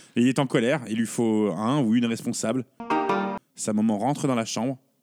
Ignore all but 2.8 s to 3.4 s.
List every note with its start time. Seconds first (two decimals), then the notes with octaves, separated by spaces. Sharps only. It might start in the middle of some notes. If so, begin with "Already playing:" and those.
Already playing: A#3
2.90 A#3 D#4 G4
3.09 G3 F4 A4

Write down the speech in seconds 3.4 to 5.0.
Sa maman rentre dans la chambre